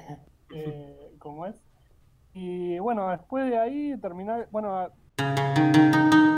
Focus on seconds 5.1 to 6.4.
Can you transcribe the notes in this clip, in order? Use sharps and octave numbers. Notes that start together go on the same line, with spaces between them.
C#3
C#3
D#3
D#3
D#4
D#4